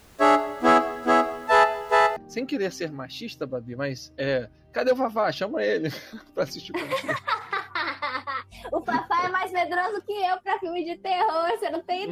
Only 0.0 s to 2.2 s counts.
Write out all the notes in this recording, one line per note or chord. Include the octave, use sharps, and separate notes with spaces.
D4 G#4 C#5 E5
B3 E4 G#4 C#5 E5
B3 E4 G#4 C#5 E5
G#4 B4 E5 A5
G#4 B4 E5 A5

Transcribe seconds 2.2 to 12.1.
Sem querer ser machista, Babi, mas é, cadê o Fafá? Chama ele pra assistir com O Fafá é mais medroso que eu pra filme de terror, você não tem hum.